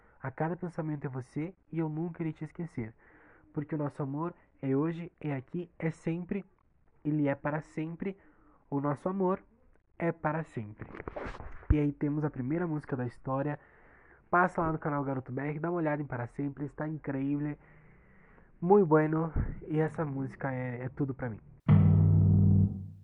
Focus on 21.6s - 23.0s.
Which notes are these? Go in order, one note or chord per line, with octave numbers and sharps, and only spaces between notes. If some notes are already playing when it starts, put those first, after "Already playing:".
G2 D#3 G3 A3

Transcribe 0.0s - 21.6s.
A cada pensamento é você e eu nunca irei te esquecer. Porque o nosso amor é hoje, é aqui, é sempre. Ele é para sempre. O nosso amor é para sempre. E aí temos a primeira música da história. Passa lá no canal Garoto BR, dá uma olhada em Para Sempre, está incrível. Muito bueno. E essa música é, é tudo para mim.